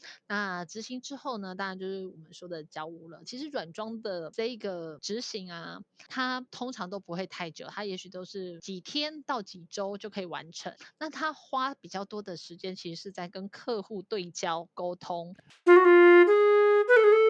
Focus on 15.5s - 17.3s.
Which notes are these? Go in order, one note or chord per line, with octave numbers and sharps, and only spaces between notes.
F4
F#4
F4
G#4
B4
A4
G#4
A4